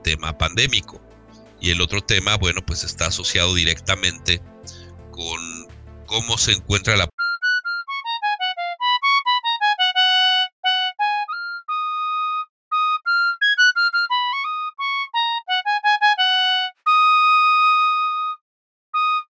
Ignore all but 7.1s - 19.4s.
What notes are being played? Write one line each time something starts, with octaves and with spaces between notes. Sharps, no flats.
F6
F#6
F6
C#6
A#5
G#5
F#5
F5
B5
C#6
B5
A#5
G#5
F#5
F#5
F#5
G#5
D#6
F6
D#6
D#6
F6
G#6
F#6
F6
F6
B5
C#6
D#6
C#6
A#5
F#5
G#5
G#5
G#5
F#5
D#6
D#6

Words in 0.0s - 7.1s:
tema pandémico. Y el otro tema, bueno, pues está asociado directamente con cómo se encuentra la